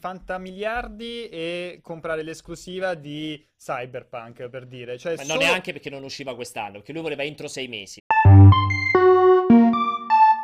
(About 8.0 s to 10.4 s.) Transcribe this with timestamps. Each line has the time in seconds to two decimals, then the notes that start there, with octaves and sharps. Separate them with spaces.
8.11 A5
8.25 G2
8.52 C6
8.70 C7
8.95 F#4
9.50 A#3
9.73 D6
10.10 A5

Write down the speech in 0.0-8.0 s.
fantamiliardi e comprare l'esclusiva di Cyberpunk, per dire. Cioè, Ma non solo- neanche perché non usciva quest'anno, perché lui voleva entro sei mesi,